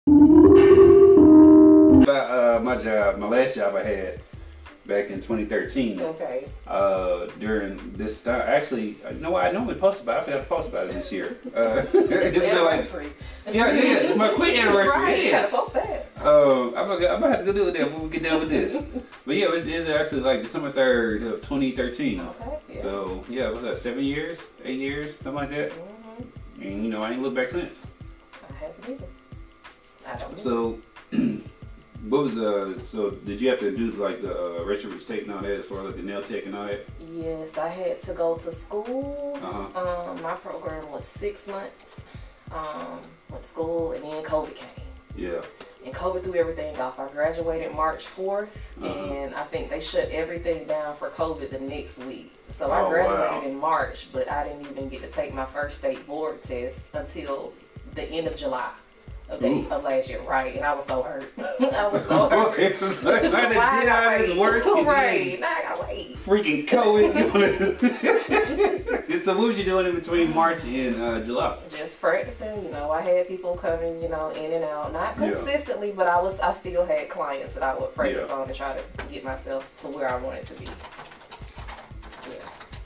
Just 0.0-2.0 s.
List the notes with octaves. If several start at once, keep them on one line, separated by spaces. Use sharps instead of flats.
D4
D#4
F4
G4
G4
F4
D#4
C4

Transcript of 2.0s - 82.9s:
my uh, my job, my last job I had back in 2013. okay. Uh, during this time, actually, you know what? I normally post about. it. I forgot to post about it this year. Uh, it's been like, Anniversary. yeah, yeah, yeah. It's my quit anniversary. Right, It you gotta is. That. Um, I'm gonna, I'm gonna have to go do it then when we get done with this. But yeah, it's, it's actually like December 3rd of 2013. Okay. Yeah. So yeah, what's that? Seven years, eight years, something like that. Mhm. And you know, I ain't looked back since. I haven't either. I don't. So, what was uh? So did you have to do like the uh, register state and all that as far as like the nail tech and all that? Yes, I had to go to school. Uh-huh. Um, my program was six months. Um, went to school and then COVID came. Yeah. And COVID threw everything off. I graduated March 4th, Uh-huh. and I think they shut everything down for COVID the next week. So Oh, I graduated wow. in March, but I didn't even get to take my first state board test until the end of July of, the, of last year. Right, and I was so hurt. I was so hurt. it was like, I done Why did I all this work. right, now I gotta wait. Freaking COVID. And so what was you doing in between March and uh, July? just practicing. You know, I had people coming, you know, in and out, not Yeah. consistently, but I was, I still had clients that I would practice Yeah. on and try to get myself to where I wanted to be. Yeah.